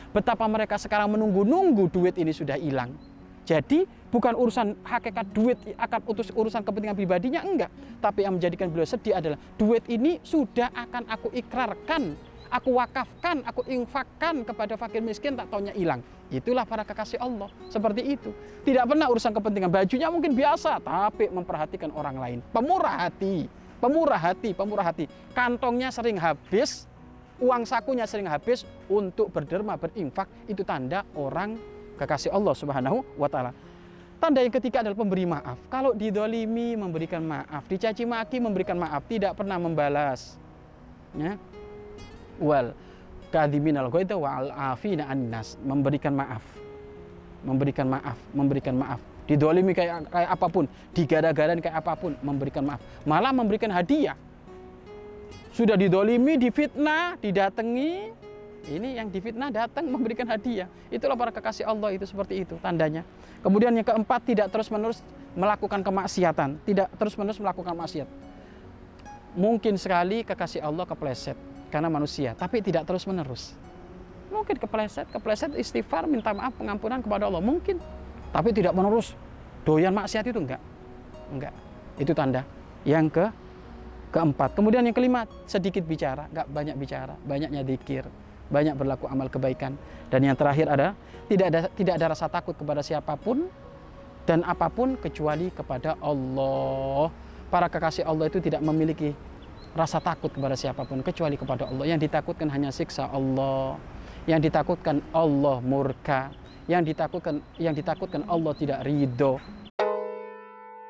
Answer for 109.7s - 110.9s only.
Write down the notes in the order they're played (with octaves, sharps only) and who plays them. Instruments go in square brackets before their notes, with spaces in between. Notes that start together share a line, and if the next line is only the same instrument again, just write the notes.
[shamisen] G#3 [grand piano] A4 B4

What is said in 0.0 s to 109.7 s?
Betapa mereka sekarang menunggu-nunggu duit ini sudah hilang. Jadi bukan urusan hakikat duit akan utus urusan kepentingan pribadinya enggak, tapi yang menjadikan beliau sedih adalah duit ini sudah akan aku ikrarkan aku wakafkan, aku infakkan kepada fakir miskin tak taunya hilang. Itulah para kekasih Allah. Seperti itu. Tidak pernah urusan kepentingan. Bajunya mungkin biasa, tapi memperhatikan orang lain. Pemurah hati. Pemurah hati, pemurah hati. Kantongnya sering habis, uang sakunya sering habis untuk berderma, berinfak. Itu tanda orang kekasih Allah Subhanahu wa taala. Tanda yang ketiga adalah pemberi maaf. Kalau didolimi memberikan maaf, dicaci maki memberikan maaf, tidak pernah membalas. Ya, wal kadimin al wa al afina annas memberikan maaf. Memberikan maaf. Memberikan maaf. Didolimi kayak kayak apa pun. Digada-gadan kayak apa pun. Memberikan maaf. Malah memberikan hadiah. Sudah didolimi difitnah didatangi ini yang difitnah datang memberikan hadiah itulah para kekasih Allah itu seperti itu tandanya kemudian yang keempat tidak terus menerus melakukan kemaksiatan tidak terus menerus melakukan maksiat mungkin sekali kekasih Allah kepleset karena manusia, tapi tidak terus-menerus. Mungkin kepleset, kepleset istighfar, minta maaf, pengampunan kepada Allah. Mungkin, tapi tidak menerus. Doyan maksiat itu enggak. Enggak. Itu tanda. Yang ke keempat. Kemudian yang kelima, sedikit bicara, enggak banyak bicara, banyaknya dikir, banyak berlaku amal kebaikan. Dan yang terakhir ada tidak ada tidak ada rasa takut kepada siapa pun dan apa pun kecuali kepada Allah. Para kekasih Allah itu tidak memiliki rasa takut kepada siapa pun kecuali kepada Allah. Yang ditakutkan hanya siksa Allah. Yang ditakutkan Allah murka. Yang ditakutkan yang ditakutkan Allah tidak ridho.